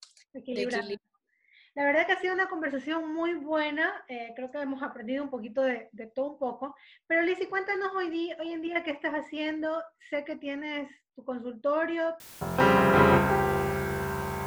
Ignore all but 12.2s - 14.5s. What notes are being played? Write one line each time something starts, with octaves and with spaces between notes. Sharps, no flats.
F1
F2 C#3 G3 C4
F1
F2 C#3 G3 C4
C#2
G4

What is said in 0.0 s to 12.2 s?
equilibrada. La verdad que ha sido una conversación muy buena, eh, creo que hemos aprendido un poquito de, todo un poco, pero Lizzy, cuéntanos hoy, día, en día qué estás haciendo, sé que tienes tu consultorio,